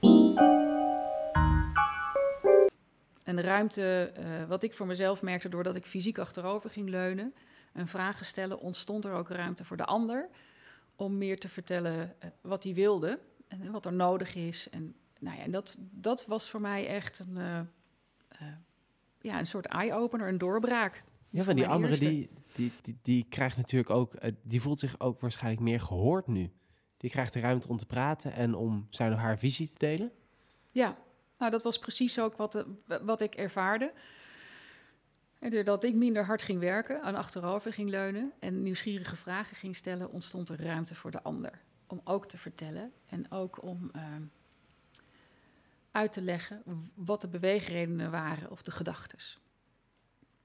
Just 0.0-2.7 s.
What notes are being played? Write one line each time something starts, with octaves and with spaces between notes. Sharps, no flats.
G3 A#3 C4 D#4 E4
D4 C#5 D#5 F#5 G5
A1 D#2 A#5 C6 F#6 G#6
G#5 C#6 D6 E6 F#6
C#5
G4 G#4 C5 D5